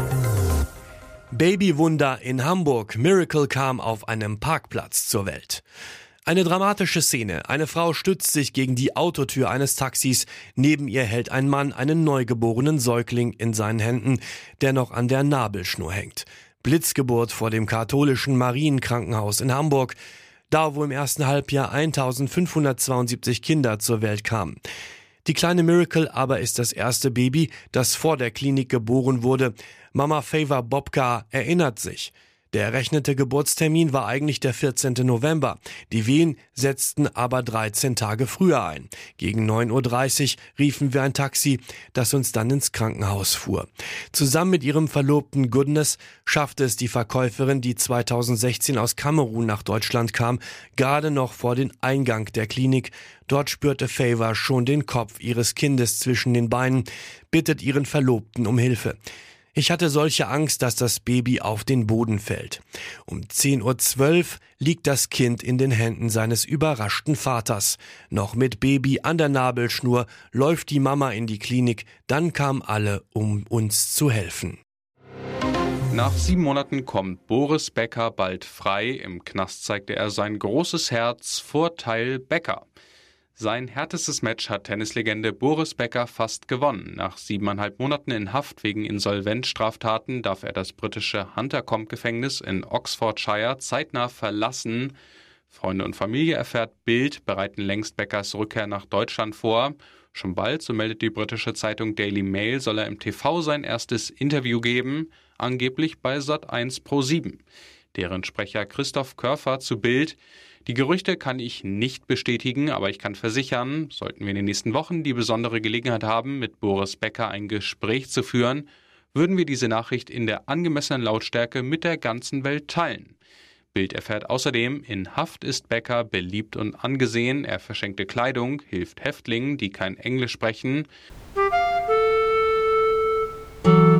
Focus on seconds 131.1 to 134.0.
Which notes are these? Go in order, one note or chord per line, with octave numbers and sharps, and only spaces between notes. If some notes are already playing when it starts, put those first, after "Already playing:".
G4
F5
A4
E3 F#3 A4